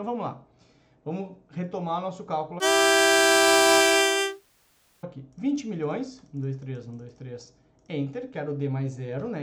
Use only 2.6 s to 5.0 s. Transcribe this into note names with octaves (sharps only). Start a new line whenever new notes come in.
E4 G4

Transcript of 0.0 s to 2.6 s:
vamos lá. Vamos retomar nosso cálculo